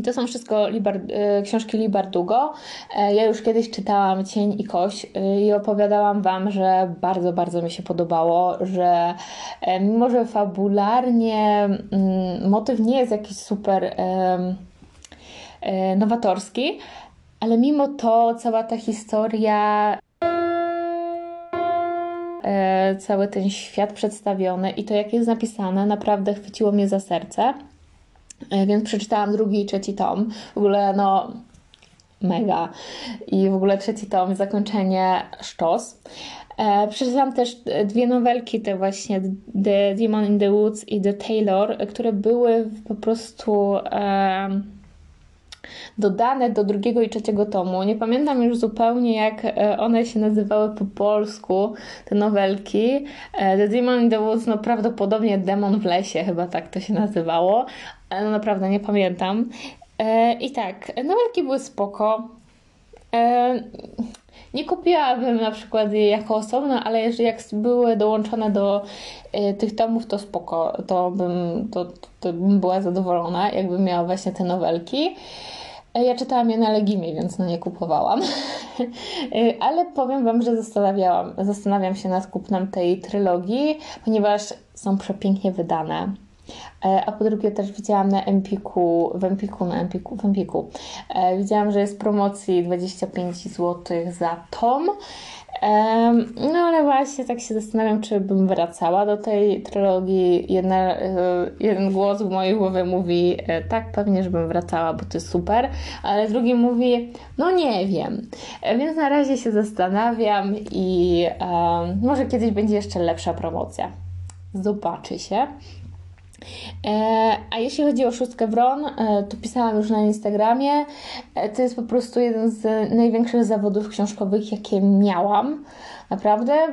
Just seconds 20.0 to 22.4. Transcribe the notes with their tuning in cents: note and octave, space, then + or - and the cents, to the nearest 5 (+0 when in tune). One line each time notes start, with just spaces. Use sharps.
F4 -40
F4 -20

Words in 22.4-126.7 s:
e, cały ten świat przedstawiony i to, jak jest napisane, naprawdę chwyciło mnie za serce. E, więc przeczytałam drugi i trzeci tom. W ogóle, no, mega. I w ogóle trzeci tom, zakończenie sztos. Przeczytałam też dwie nowelki, te właśnie The Demon in the Woods i The Taylor, które były po prostu dodane do drugiego i trzeciego tomu. Nie pamiętam już zupełnie, jak e, one się nazywały po polsku, te nowelki. E, the Demon in the Woods, no prawdopodobnie Demon w lesie, chyba tak to się nazywało. No naprawdę nie pamiętam. E, I tak, nowelki były spoko. Nie kupiłabym na przykład je jako osobno, ale jeżeli jak były dołączone do tych tomów, to spoko, to bym, to, to bym była zadowolona, jakbym miała właśnie te nowelki. E, ja czytałam je na Legimie, więc no nie kupowałam. E, ale powiem Wam, że zastanawiałam, zastanawiam się nad kupnem tej trylogii, ponieważ są przepięknie wydane. E, a po drugie też widziałam na Empiku, w Empiku, na Empiku, w Empiku. Widziałam, że jest promocji 25 zł za tom no ale właśnie tak się zastanawiam, czy bym wracała do tej trylogii. Jedna, e, jeden głos w mojej głowie mówi e, tak, pewnie, żebym wracała, bo to jest super, ale drugi mówi, no nie wiem. E, więc na razie się zastanawiam i um, może kiedyś będzie jeszcze lepsza promocja. Zobaczy się. E, a jeśli chodzi o szóstkę Wron, e, to pisałam już na Instagramie. E, to jest po prostu jeden z największych zawodów książkowych, jakie miałam. Naprawdę,